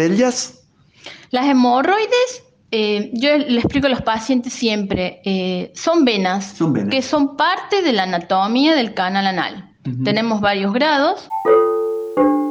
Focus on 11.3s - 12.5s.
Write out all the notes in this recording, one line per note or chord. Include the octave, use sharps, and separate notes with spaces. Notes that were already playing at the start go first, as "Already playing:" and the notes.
Already playing: G5 A5
F4 A4 C#5
D4 G4 C5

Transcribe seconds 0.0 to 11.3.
ellas? Las hemorroides eh, yo le explico a los pacientes siempre, eh, son, venas que son parte de la anatomía del canal anal. Tenemos varios grados,